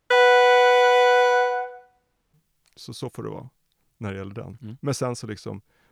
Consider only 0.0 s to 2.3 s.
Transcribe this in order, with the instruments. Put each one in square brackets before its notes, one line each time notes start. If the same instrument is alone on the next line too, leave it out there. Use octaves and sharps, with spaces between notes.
[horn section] B4 F#5